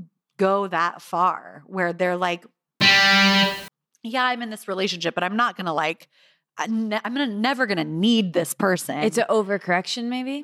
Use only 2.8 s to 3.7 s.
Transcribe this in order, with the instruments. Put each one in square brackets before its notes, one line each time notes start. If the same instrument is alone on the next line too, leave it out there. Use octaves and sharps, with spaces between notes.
[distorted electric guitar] G3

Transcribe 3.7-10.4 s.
yeah, I'm in this relationship, but I'm not going to like, I'm gonna, never going to need this person. It's an overcorrection, maybe.